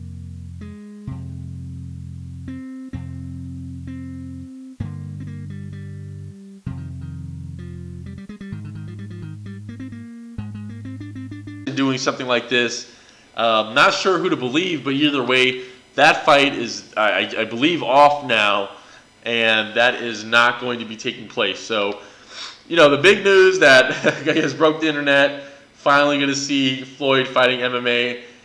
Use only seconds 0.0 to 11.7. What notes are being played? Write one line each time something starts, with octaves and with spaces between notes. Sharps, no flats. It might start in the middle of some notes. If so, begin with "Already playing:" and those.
Already playing: F2 C3 A#3
G#3
F2 C3
C4
F2 C3 C4
C4
G2 D3 A#3
C4
A#3
G3
G3
F2 C3 F3
D#3
D#3
F3
G3
G3
G#3
G3
G#2 D#3
D3
D#3
F3
G3
F3
D#3
G3
A#3
C4
A#3
G#2 G#3
G#3
A#3
C4
D4
C4
D4
D4